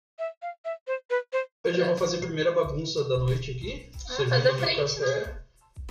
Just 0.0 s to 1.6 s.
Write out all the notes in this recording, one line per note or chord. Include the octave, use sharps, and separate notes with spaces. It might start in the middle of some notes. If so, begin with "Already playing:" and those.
E5
F5
E5
C5
B4
C5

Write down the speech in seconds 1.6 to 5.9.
Eu já vou fazer a primeira bagunça da noite aqui. Ah, faz a frente, café. né?